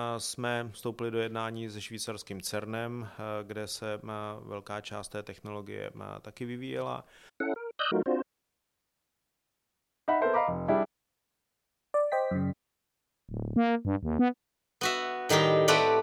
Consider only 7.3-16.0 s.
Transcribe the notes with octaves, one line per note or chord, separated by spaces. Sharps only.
C#4 E4 A4 F#5
A#4
D5 D#5 D#6 E6 F#6 G6
F#3 A3 D#4 F4 F#4 A#4
C4 D4 F4 F#4 C5
D#4 E5 F#5 B5
B3 A4 A#4 C5 E5
D#5 F5 A#5 B5 D6
F1
G3 D4 E4 G#4
D5
C5 D#5 G5 B6
F#2 C#3
D1
A#3
G2
D#2
B3
B3 F#4 E5
A2 D#3 G3 D#4 G4
A3 C4 G4 B4 D5 F#5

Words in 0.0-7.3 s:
jsme vstoupili do jednání se švýcarským CERNem, kde se velká část té technologie taky vyvíjela